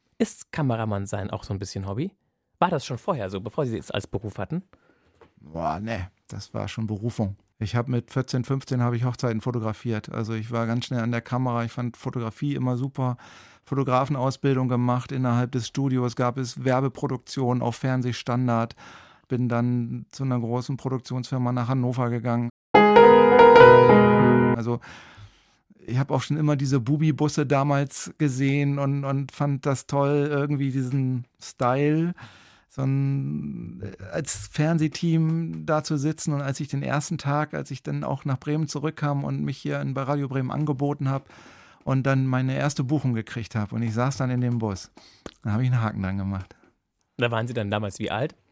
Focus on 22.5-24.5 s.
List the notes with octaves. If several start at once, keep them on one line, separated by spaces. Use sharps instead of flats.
G#3 G#4
A#4
B3
B3
A#4
A#4
B2 B4
G#3
B2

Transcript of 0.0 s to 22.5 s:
Ist Kameramann sein auch so ein bisschen Hobby? War das schon vorher so, bevor Sie es als Beruf hatten? Boah, ne, das war schon Berufung. Ich habe mit 14, 15 habe ich Hochzeiten fotografiert. Also ich war ganz schnell an der Kamera. Ich fand Fotografie immer super. Fotografenausbildung gemacht innerhalb des Studios, gab es Werbeproduktionen auf Fernsehstandard. Bin dann zu einer großen Produktionsfirma nach Hannover gegangen.